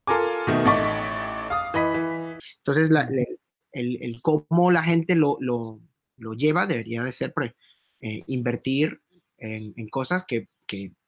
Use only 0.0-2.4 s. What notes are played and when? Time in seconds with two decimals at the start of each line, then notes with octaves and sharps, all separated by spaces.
0.07 F4 A4 A#4 G#5 D6
0.47 B2 D#3 A3
0.65 A1 A3 D#4 D5 C#6 B6
1.50 F5 D#6
1.74 E3 D#5 B5 B6
1.94 E3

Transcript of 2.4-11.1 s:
Entonces, la, el, el, cómo la gente lo, lo, lo, lleva debería de ser pues, eh, invertir en, en, cosas que, que